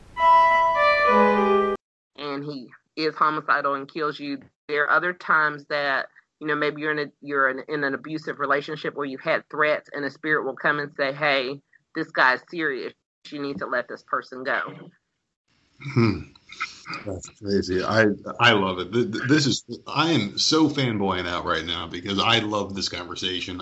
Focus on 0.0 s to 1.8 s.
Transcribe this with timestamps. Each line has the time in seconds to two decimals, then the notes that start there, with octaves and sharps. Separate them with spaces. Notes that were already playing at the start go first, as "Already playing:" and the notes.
0.18 E5 B5
0.76 D5
1.07 G#3 B4
1.36 G4